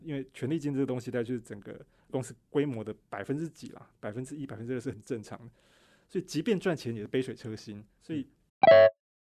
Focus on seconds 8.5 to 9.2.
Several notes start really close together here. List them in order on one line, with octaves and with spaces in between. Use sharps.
G5 E5 C#5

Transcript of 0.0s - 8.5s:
因为权利金这个东西，它就是整个公司规模的百分之几啦，百分之一、百分之二是很正常的。所以即便赚钱也是杯水车薪。所以